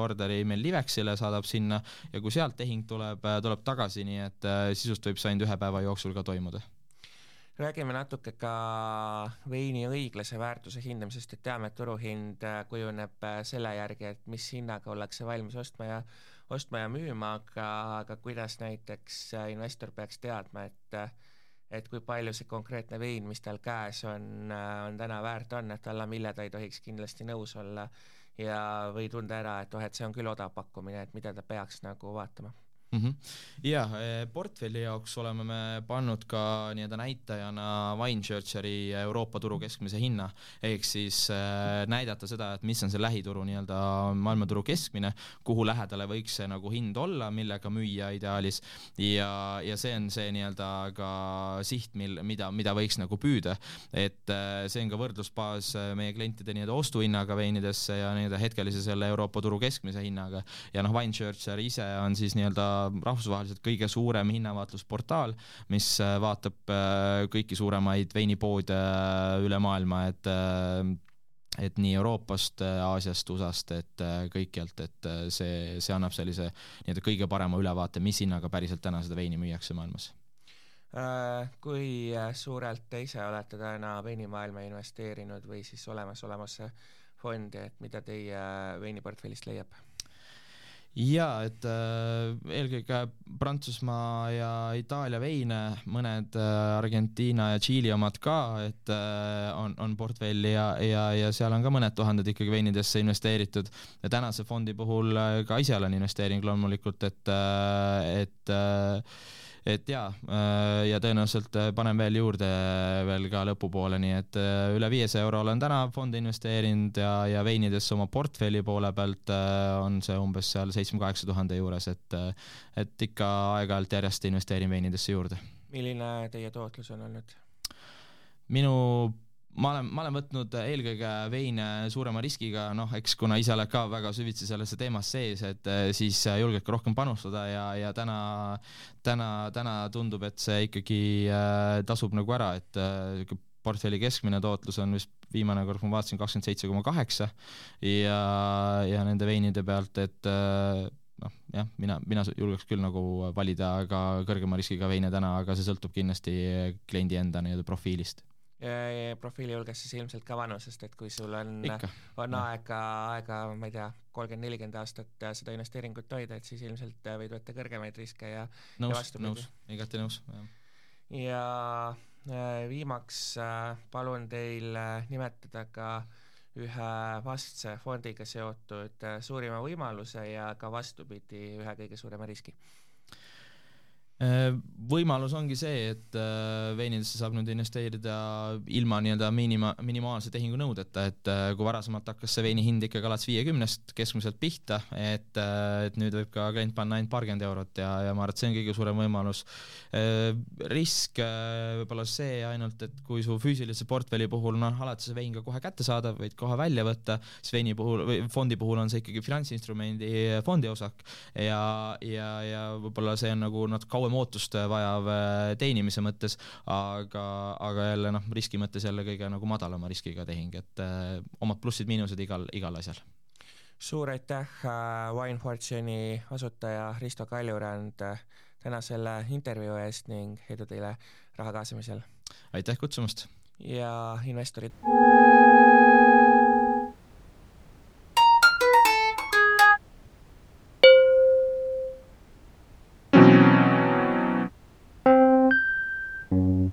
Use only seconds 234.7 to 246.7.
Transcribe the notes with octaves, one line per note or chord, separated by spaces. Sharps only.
A#3 B3 G#4 G5 G#5
A#5
F6
B4
A#5
A4
C#6
G#4
G#4
C5
B2 E3 F#3 C4 C#4
C4
G6
F#2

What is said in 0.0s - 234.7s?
orderi meil Livexile, saadab sinna ja kui sealt tehing tuleb, tuleb tagasi, nii et sisust võib see ainult ühe päeva jooksul ka toimuda räägime natuke ka veini õiglase väärtuse hindamisest, et teame, et turuhind äh, kujuneb äh, selle järgi, et mis hinnaga ollakse valmis ostma ja, ostma ja müüma, aga, aga kuidas näiteks äh, investor peaks teadma, et et kui palju see konkreetne vein, mis tal käes on, on täna väärt on, et alla mille ta ei tohiks kindlasti nõus olla. Ja, või tunda ära, et oh, et see on küll odav pakkumine, et mida ta peaks nagu vaatama mm. -hmm. jah, portfelli jaoks oleme me pannud ka nii-öelda näitajana Windchurcheri Euroopa turu keskmise hinna, ehk siis äh, näidata seda, et mis on see lähituru nii-öelda maailmaturu keskmine, kuhu lähedale võiks see nagu hind olla, millega müüa ideaalis, ja, ja see on see nii-öelda ka siht, mil, mida, mida võiks nagu püüda. et äh, see on ka võrdlusbaas meie klientide nii-öelda ostuhinnaga veinidesse ja nii-öelda hetkelise selle Euroopa turu keskmise hinnaga. ja noh, Windchurcher ise on siis nii-öelda rahvusvaheliselt kõige suurem hinnavaatlusportaal, mis äh, vaatab äh, kõiki suuremaid veinipoode äh, üle maailma, et et nii Euroopast, Aasiast, USA-st, et kõikjalt, et see, see annab sellise nii-öelda kõige parema ülevaate, mis hinnaga päriselt täna seda veini müüakse maailmas kui suurelt te ise olete täna veinimaailma investeerinud või siis olemasolevasse fondi, et mida teie veiniportfellist leiab? Jaa, et äh, eelkõige Prantsusmaa ja Itaalia veine, mõned äh, Argentiina ja Tšiili omad ka, et äh, on, on portfelli ja, ja, ja seal on ka mõned tuhanded ikkagi veinidesse investeeritud. ja tänase fondi puhul äh, ka ise olen investeering loomulikult, et äh,, et äh, et jaa, äh, ja tõenäoliselt äh, panen veel juurde äh, veel ka lõpupoole, nii et üle viiesaja euro olen täna fondi investeerinud ja, ja veinidesse oma portfelli poole pealt on see umbes seal seitsme-kaheksa tuhande juures, et et ikka aeg-ajalt järjest investeerin veinidesse juurde. milline teie tootlus on olnud? minu ma olen, ma olen võtnud eelkõige veine suurema riskiga, noh, eks kuna ise oled ka väga süvitsi sellesse teemasse sees, et eh, siis julged ka rohkem panustada ja, ja täna, täna, täna tundub, et see ikkagi äh, tasub nagu ära, et äh, portfelli keskmine tootlus on vist viimane kord, ma vaatasin, kakskümmend seitse koma kaheksa ja, ja nende veinide pealt, et äh, noh, jah, mina, mina julgeks küll nagu valida ka kõrgema riskiga veine täna, aga see sõltub kindlasti kliendi enda nii-öelda profiilist profiili hulgas siis ilmselt ka vanusest, et kui sul on, on aega, aega, ma ei tea, kolmkümmend, nelikümmend aastat seda investeeringut hoida, et siis ilmselt võid võtta kõrgemaid riske ja nõus, nõus, igati nõus, jah. ja äh, viimaks äh, palun teil äh, nimetada ka ühe vastse fondiga seotud suurima võimaluse ja ka vastupidi, ühe kõige suurema riski. Äh, võimalus ongi see, et äh, veinidesse saab nüüd investeerida ilma nii-öelda minima, minimaalse tehingunõudeta, et äh, kui varasemalt hakkas see veini hind ikkagi alates viiekümnest keskmiselt pihta, et, et nüüd võib ka klient panna ainult paarkümmend eurot ja, ja ma arvan, et see on kõige suurem võimalus. risk võib-olla see ainult, et kui su füüsilise portfelli puhul noh, alati see vein ka kohe kättesaadav, võid kohe välja võtta, siis veini puhul või fondi puhul on see ikkagi finantsinstrumendi fondiosak ja, ja, ja võib-olla see on nagu natuke kauem kauem ootust vajav äh, teenimise mõttes, aga, aga jälle noh, riski mõttes jälle kõige nagu madalama riskiga tehing, et äh, omad plussid-miinused igal, igal asjal suur aitäh, äh, Wine Fortune'i asutaja Risto Kaljurand täna selle intervjuu eest ning edu teile raha kaasamisel! aitäh kutsumast! ja Investori